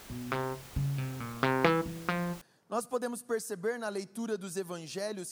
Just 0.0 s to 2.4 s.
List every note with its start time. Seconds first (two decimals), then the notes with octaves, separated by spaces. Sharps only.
0.10 B2
0.32 C3
0.76 C#3
0.98 C3
1.20 A#2
1.43 C3
1.64 E3
1.86 E3
2.08 F3